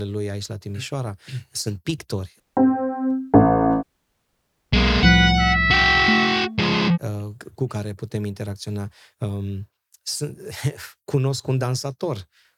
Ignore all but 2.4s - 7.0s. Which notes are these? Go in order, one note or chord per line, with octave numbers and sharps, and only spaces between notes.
C4
A1
B1 G#3 A#3
C2 A2 F3 B4 F#5
E5
F#4 G5
A3
F3 G#3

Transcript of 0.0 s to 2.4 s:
lui aici la Timișoara. Sunt pictori